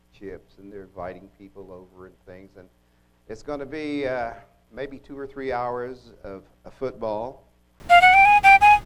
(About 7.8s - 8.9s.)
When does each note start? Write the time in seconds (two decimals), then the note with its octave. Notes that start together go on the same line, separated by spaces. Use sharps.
7.90 F5
8.02 F#5
8.14 G5
8.25 G#5
8.44 G5
8.61 G#5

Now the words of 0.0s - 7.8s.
chips, and they're inviting people over and things. And it's going to be uh, maybe two or three hours of, of football.